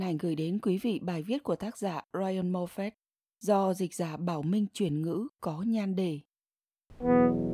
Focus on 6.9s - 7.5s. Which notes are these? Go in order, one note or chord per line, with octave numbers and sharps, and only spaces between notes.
E2 B2 F#3 B3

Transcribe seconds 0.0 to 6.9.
hạnh gửi đến quý vị bài viết của tác giả Ryan Moffat do dịch giả Bảo Minh chuyển ngữ có nhan đề.